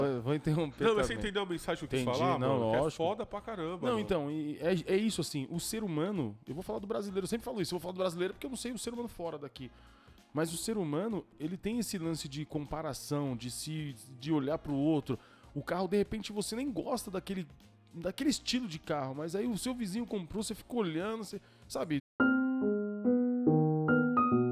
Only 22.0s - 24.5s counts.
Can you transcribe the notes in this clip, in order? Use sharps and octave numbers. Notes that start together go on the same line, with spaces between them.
C4 F6
G#3
B3
D#3
B3 F6
D#6
B2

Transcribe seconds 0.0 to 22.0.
vou, vou interromper. Não, mas você também. entendeu a mensagem que eu quis Entendi, falar, não, mano? Que É lógico. foda pra caramba. Não, mano. então, e é, é isso assim, o ser humano, eu vou falar do brasileiro, eu sempre falo isso, eu vou falar do brasileiro porque eu não sei o ser humano fora daqui. Mas o ser humano, ele tem esse lance de comparação, de se de olhar pro outro. O carro, de repente, você nem gosta daquele daquele estilo de carro, mas aí o seu vizinho comprou, você fica olhando, você, sabe?